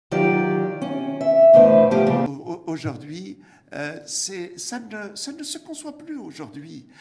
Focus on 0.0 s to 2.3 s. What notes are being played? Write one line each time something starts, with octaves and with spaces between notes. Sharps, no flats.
D#3 F#3 F4 G4 D5
C#4
E5
E2 A2 D3 B4 C5
F3 G3 A3 G4
A#2 C#3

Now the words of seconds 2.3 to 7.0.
aujourd'hui, euh, ça, ne, se conçoit plus aujourd'hui.